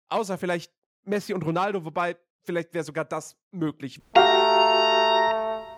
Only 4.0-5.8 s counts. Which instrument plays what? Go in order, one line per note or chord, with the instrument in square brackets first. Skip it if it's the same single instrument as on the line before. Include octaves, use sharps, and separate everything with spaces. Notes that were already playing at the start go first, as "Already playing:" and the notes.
[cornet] A3 [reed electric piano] F#4 G4 G5 [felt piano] F5 [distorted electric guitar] A#5